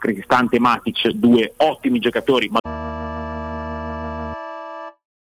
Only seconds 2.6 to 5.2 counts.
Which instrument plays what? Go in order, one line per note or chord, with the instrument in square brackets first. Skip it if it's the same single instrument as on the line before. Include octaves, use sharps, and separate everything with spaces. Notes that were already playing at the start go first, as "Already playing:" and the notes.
[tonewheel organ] D#2 A#3 [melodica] E4 D5 A5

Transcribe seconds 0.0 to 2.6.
Cristante Matic, due ottimi giocatori, ma